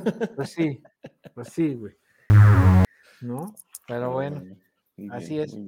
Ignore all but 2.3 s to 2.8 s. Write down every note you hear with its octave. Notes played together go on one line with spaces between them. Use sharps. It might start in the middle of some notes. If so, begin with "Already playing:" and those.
Already playing: G#2
F#2